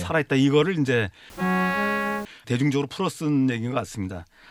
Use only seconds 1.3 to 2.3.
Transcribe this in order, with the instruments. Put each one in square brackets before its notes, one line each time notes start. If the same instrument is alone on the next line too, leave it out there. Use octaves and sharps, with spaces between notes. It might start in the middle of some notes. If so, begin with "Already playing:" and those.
[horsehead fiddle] F#3 [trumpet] C#4
[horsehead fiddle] G#3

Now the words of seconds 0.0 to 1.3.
살아있다 이거를 이제